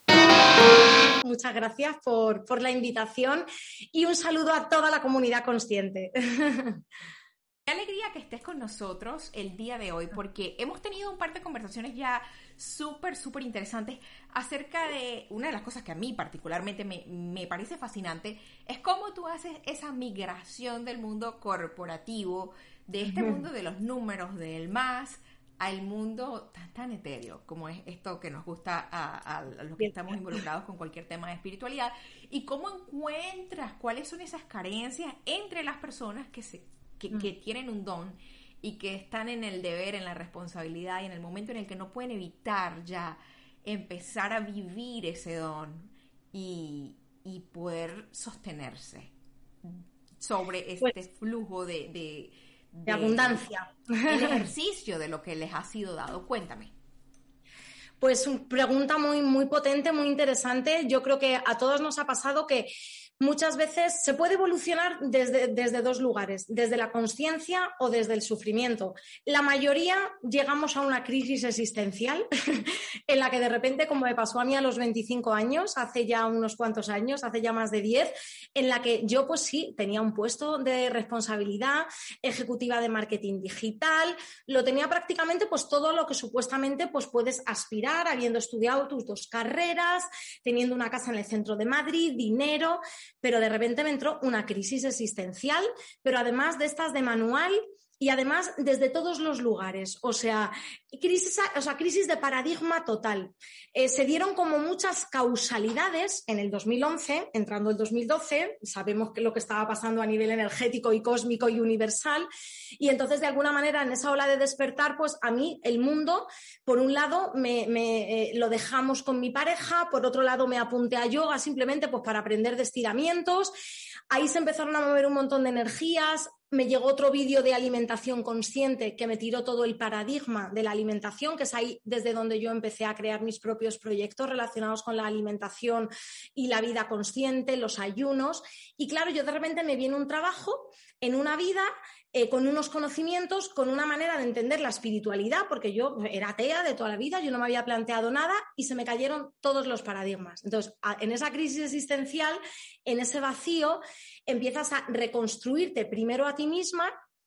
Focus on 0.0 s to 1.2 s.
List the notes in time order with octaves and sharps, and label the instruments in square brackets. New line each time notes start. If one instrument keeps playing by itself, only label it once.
[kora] D#4 E4 [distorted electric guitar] F#4
[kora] C4 [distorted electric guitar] C#4 C5
[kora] A#3 A#4